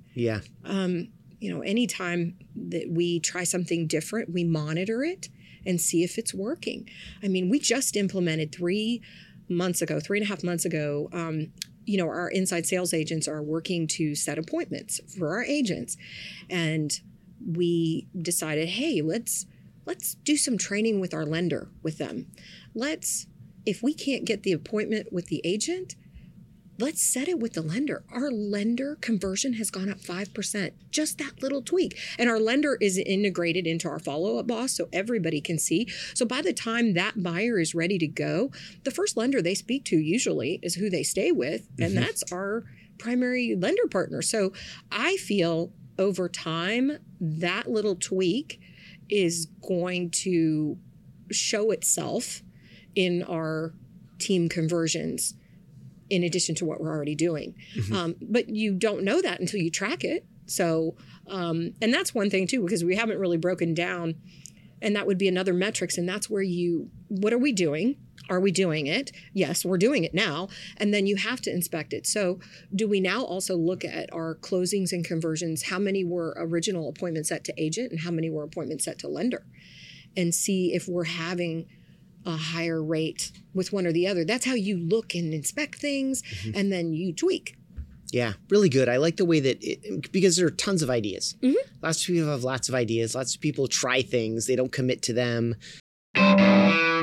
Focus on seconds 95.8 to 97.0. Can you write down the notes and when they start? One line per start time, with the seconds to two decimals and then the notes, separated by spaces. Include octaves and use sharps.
96.17 F#2 G3 C5
96.39 G#2 B2
96.66 E3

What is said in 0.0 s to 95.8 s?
Yeah. Um, you know, anytime that we try something different, we monitor it and see if it's working. I mean, we just implemented three months ago, three and a half months ago, um, you know, our inside sales agents are working to set appointments for our agents. And we decided, hey, let's let's do some training with our lender with them. Let's if we can't get the appointment with the agent, let's set it with the lender. Our lender conversion has gone up 5%, just that little tweak. And our lender is integrated into our follow up boss so everybody can see. So by the time that buyer is ready to go, the first lender they speak to usually is who they stay with. And mm-hmm. that's our primary lender partner. So I feel over time, that little tweak is going to show itself in our team conversions in addition to what we're already doing. Mm-hmm. Um, but you don't know that until you track it. So, um, and that's one thing too, because we haven't really broken down, and that would be another metrics. And that's where you, what are we doing? Are we doing it? Yes, we're doing it now. And then you have to inspect it. So, do we now also look at our closings and conversions? How many were original appointments set to agent and how many were appointments set to lender? And see if we're having a higher rate with one or the other. That's how you look and inspect things, mm-hmm. and then you tweak. Yeah, really good. I like the way that it, because there are tons of ideas. Mm-hmm. Lots of people have lots of ideas. Lots of people try things. They don't commit to them,